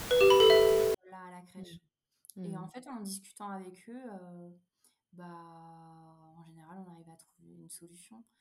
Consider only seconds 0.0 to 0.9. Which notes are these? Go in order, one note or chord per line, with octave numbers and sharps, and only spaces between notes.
B4
G4
B5
A4
E5